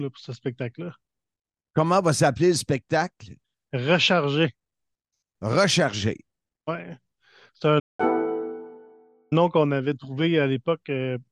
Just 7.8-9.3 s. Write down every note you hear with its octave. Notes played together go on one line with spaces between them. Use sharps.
B3 E4 G4 A4 F#5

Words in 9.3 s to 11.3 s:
nom qu'on avait trouvé à l'époque. Euh,